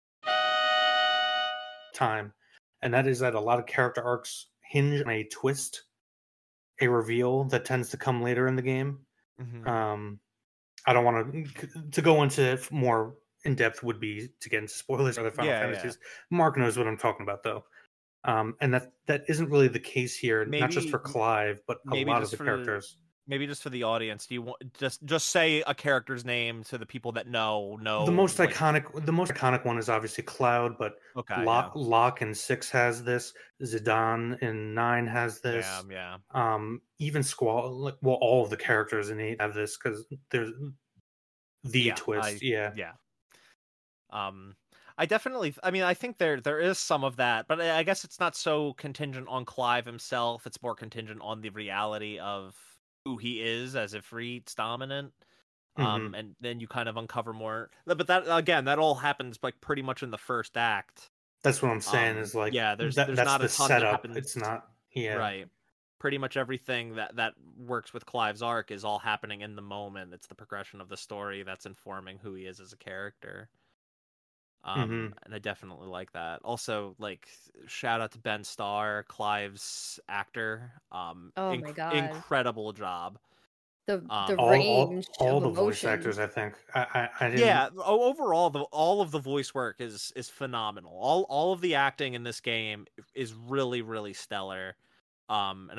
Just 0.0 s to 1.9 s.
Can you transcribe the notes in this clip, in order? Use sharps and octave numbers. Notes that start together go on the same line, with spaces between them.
D#5 F#5